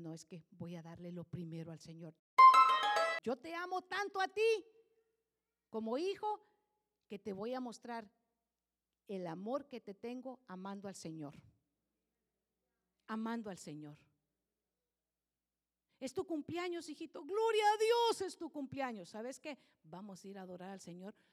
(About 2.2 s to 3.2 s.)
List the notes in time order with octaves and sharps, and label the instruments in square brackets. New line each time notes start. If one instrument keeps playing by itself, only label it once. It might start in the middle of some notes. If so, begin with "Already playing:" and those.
[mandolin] C6
E6
D#5
G#5
E5